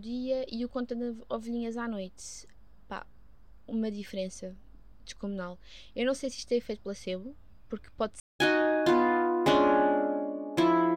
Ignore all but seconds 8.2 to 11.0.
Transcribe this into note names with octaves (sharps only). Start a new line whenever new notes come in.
D#4 F#4 G#5
B3 F4
G#3 C#4 D4
F3 E4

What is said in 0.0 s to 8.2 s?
o dia e o conta de ovelhinhas à noite. Pá, uma diferença descomunal. Eu não sei se isto é efeito placebo, porque pode